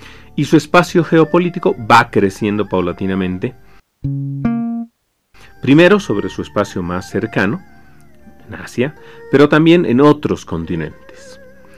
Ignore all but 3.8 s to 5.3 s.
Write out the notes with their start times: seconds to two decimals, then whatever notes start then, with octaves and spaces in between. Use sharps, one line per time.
4.04 C#3
4.45 A#3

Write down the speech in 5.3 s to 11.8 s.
primero sobre su espacio más cercano, en Asia, pero también en otros continentes.